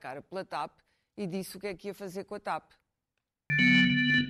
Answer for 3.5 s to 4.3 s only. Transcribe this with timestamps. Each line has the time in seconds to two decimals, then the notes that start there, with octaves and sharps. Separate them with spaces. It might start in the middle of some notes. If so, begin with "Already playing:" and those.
Already playing: D3
3.59 F#3 B3
3.90 D3
4.14 B3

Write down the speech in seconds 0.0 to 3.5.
cara pela TAP e disse o que é que ia fazer com a TAP.